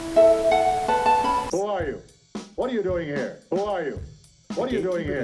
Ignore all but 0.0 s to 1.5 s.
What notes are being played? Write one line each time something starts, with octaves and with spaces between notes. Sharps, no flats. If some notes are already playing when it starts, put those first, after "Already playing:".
Already playing: E4
A4 E5
A4 F#5
B4 A5
A5
C#4 B5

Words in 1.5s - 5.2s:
Who are you? What are you doing here? Who are you? What are you doing here?